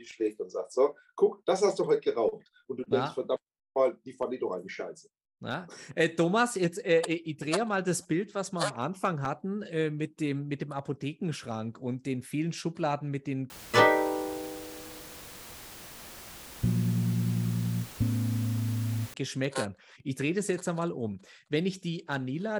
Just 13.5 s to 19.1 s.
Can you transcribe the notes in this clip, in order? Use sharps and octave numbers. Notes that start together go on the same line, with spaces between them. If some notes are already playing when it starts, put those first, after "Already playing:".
D#4 G4 A4 B4 D5 E5
A#2 F3 F#3
A2 A3 B3 C#4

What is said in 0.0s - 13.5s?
Tisch legt und sagt, so, guck, das hast du heute geraucht. Und du denkst, verdammt mal, die fand ich doch eigentlich scheiße. Äh, Thomas, jetzt äh, äh, ich drehe mal das Bild, was wir am Anfang hatten, äh, mit, dem, mit dem Apothekenschrank und den vielen Schubladen mit den